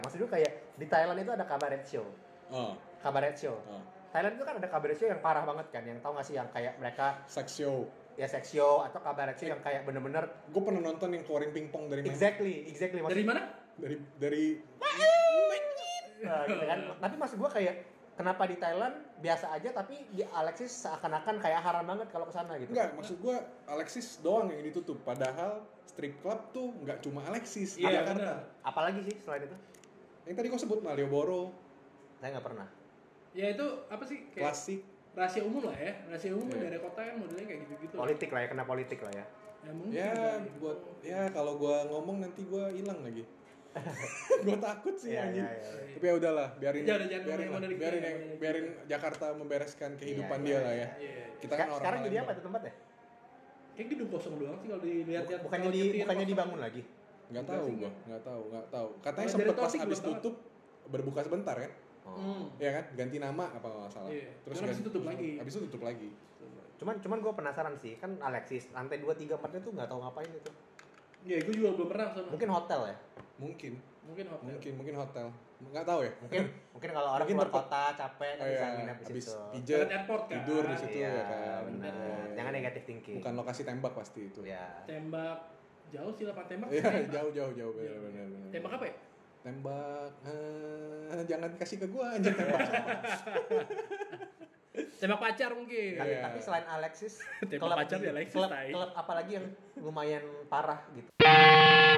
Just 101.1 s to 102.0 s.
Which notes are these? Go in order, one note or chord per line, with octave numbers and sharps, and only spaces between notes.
A#4 G5